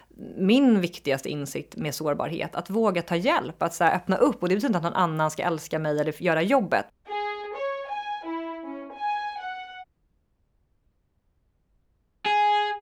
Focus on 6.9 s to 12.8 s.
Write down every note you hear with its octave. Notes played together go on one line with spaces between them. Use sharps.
G#4
C#5
G#5
E4
C#4
G#5
F#5
G#4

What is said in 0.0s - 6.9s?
min viktigaste insikt med sårbarhet. Att våga ta hjälp, att så öppna upp. Och det betyder inte att någon annan ska älska mig eller göra jobbet.